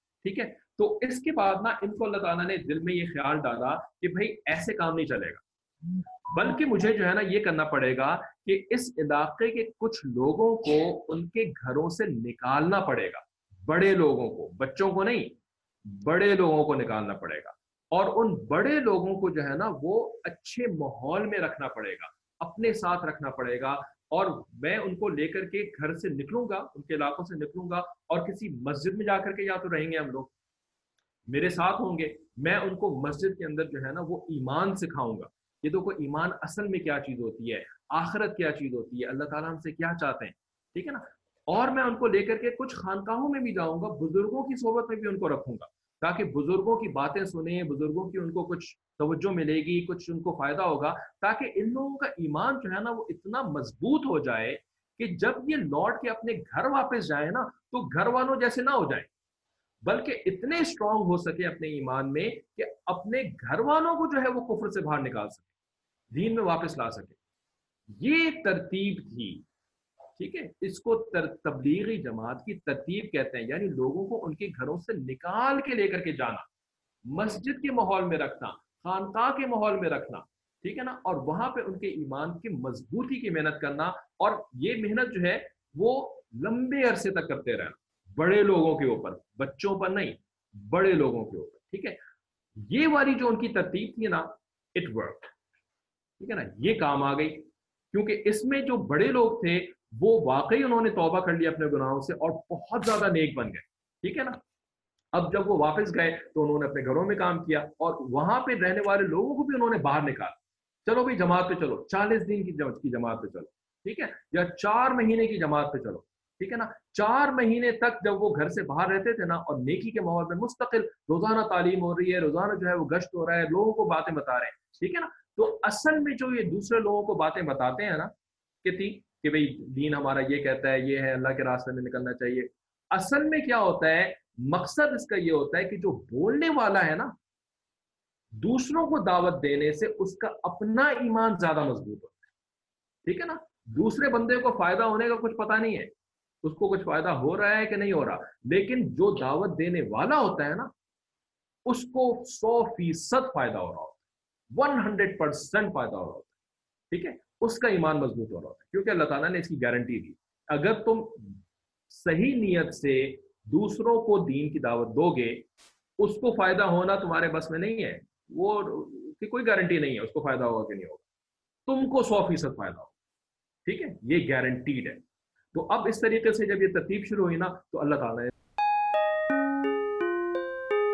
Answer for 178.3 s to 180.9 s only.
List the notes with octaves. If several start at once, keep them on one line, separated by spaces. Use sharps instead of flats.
G#5
D#5
C#4
G#4
F4
C5
G#4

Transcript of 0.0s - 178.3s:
ٹھیک ہے؟ تو اس کے بعد نا، ان کو اللہ تعالیٰ نے دل میں یہ خیال ڈالا کہ بھائی، ایسے کام نہیں چلے گا۔ بلکہ مجھے جو ہے نا یہ کرنا پڑے گا کہ اس علاقے کے کچھ لوگوں کو ان کے گھروں سے نکالنا پڑے گا۔ بڑے لوگوں کو، بچوں کو نہیں، بڑے لوگوں کو نکالنا پڑے گا۔ اور ان بڑے لوگوں کو جو ہے نا وہ اچھے ماحول میں رکھنا پڑے گا، اپنے ساتھ رکھنا پڑے گا۔ اور میں ان کو لے کر کے گھر سے نکلوں گا، ان کے علاقوں سے نکلوں گا اور کسی مسجد میں جا کر کے یا تو رہیں گے ہم لوگ۔ میرے ساتھ ہوں گے، میں ان کو مسجد کے اندر جو ہے نا وہ ایمان سکھاؤں گا۔ یہ تو کوئی ایمان اصل میں کیا چیز ہوتی ہے؟ آخرت کیا چیز ہوتی ہے؟ اللہ تعالیٰ ہم سے کیا چاہتے ہیں؟ ٹھیک ہے نا؟ اور میں ان کو لے کر کے کچھ خانقاہوں میں بھی جاؤں گا، بزرگوں کی صحبت میں بھی ان کو رکھوں گا، تاکہ بزرگوں کی باتیں سنیں، بزرگوں کی ان کو کچھ توجہ ملے گی، کچھ ان کو فائدہ ہوگا، تاکہ ان لوگوں کا ایمان جو ہے نا وہ اتنا مضبوط ہو جائے کہ جب یہ لوٹ کے اپنے گھر واپس جائے نا، تو گھر والوں جیسے نہ ہو جائیں۔ بلکہ اتنے اسٹرانگ ہو سکے اپنے ایمان میں کہ اپنے گھر والوں کو جو ہے وہ کفر سے باہر نکال سکے دین میں واپس لا سکے۔ یہ ترتیب تھی۔ ٹھیک ہے؟ اس کو تبلیغی جماعت کی ترتیب کہتے ہیں یعنی لوگوں کو ان کے گھروں سے نکال کے لے کر کے جانا۔ مسجد کے ماحول میں رکھنا، خانقاہ کے ماحول میں رکھنا۔ ٹھیک ہے نا؟ اور وہاں پہ ان کے ایمان کی مضبوطی کی محنت کرنا۔ اور یہ محنت جو ہے، وہ لمبے عرصے تک کرتے رہنا۔ بڑے لوگوں کے اوپر، بچوں پر نہیں، بڑے لوگوں کے اوپر۔ ٹھیک ہے؟ یہ والی جو ان کی ترتیب تھی نا اٹ ورک ٹھیک ہے نا، یہ کام آ گئی۔ کیونکہ اس میں جو بڑے لوگ تھے، وہ واقعی انہوں نے توبہ کر لیا اپنے گناہوں سے اور بہت زیادہ نیک بن گئے۔ ٹھیک ہے نا؟ اب جب وہ واپس گئے تو انہوں نے اپنے گھروں میں کام کیا اور وہاں پہ رہنے والے لوگوں کو بھی انہوں نے باہر نکالا۔ چلو بھائی، جماعت پہ چلو۔ چالیس دن کی جماعت پہ چلو۔ ٹھیک ہے؟ یا چار مہینے کی جماعت پہ چلو۔ ٹھیک ہے نا؟ چار مہینے تک جب وہ گھر سے باہر رہتے تھے نا، اور نیکی کے ماحول میں مستقل روزانہ تعلیم ہو رہی ہے، روزانہ جو ہے وہ گشت ہو رہا ہے، لوگوں کو باتیں بتا رہے ہیں۔ ٹھیک ہے نا؟ تو اصل میں جو یہ دوسرے لوگوں کو باتیں بتاتے ہیں نا، کہ تھی، کہ بھائی دین ہمارا یہ کہتا ہے، یہ ہے، اللہ کے راستے میں نکلنا چاہیے۔ اصل میں کیا ہوتا ہے، مقصد اس کا یہ ہوتا ہے کہ جو بولنے والا ہے نا، دوسروں کو دعوت دینے سے اس کا اپنا ایمان زیادہ مضبوط ہوتا ہے۔ ٹھیک ہے نا؟ دوسرے بندے کو فائدہ ہونے کا کچھ پتا نہیں ہے۔ اس کو کچھ فائدہ ہو رہا ہے کہ نہیں ہو رہا؟ لیکن جو دعوت دینے والا ہوتا ہے نا، اس کو سو فیصد فائدہ ہو رہا ہوتا ہے۔ ون ہنڈریڈ پرسینٹ فائدہ ہو رہا ہوتا ہے۔ ٹھیک ہے؟ اس کا ایمان مضبوط ہو رہا ہوتا ہے۔ کیونکہ اللہ تعالیٰ نے اس کی گارنٹی دی۔ اگر تم صحیح نیت سے دوسروں کو دین کی دعوت دو گے، اس کو فائدہ ہونا تمہارے بس میں نہیں ہے۔ وہ کی کوئی گارنٹی نہیں ہے، اس کو فائدہ ہوگا کہ نہیں ہوگا۔ تم کو سو فیصد فائدہ ہوگا۔ ٹھیک ہے؟ یہ گارنٹیڈ ہے۔ تو اب اس طریقے سے جب یہ ترتیب شروع ہوئی نا، تو اللہ تعالیٰ نے